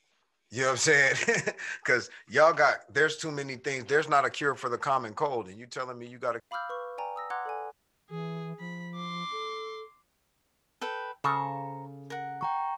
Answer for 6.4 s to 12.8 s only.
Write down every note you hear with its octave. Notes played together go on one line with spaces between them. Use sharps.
F5 B5 D6 E6 F6 G6
B4 C#6
D5 G5 G#5 A#5
D#6 E6 A#6
F#5 A#5 C6 D6 F#6 G#6
A4 D5 G#5
E3 G#4
F3 B5
C6 D6
A4
A4 B4 G5
C#3 A4 C5 A#5 C#6
A#4 F#5
G5 A#5 C#6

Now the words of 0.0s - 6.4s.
You know what I'm saying? Because y'all got there's too many things. There's not a cure for the common cold, and you telling me you got a